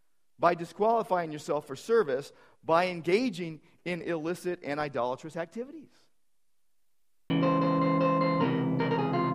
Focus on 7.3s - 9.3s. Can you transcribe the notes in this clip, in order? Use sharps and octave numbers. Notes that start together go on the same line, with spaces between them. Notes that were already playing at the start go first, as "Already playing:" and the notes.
Already playing: C#2 C#3 E3
C5
C5
C5
C5
C5
C#2 C3 E3 A#4
A#4
A#4
G#4
F4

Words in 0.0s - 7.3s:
by disqualifying yourself for service by engaging in illicit and idolatrous activities.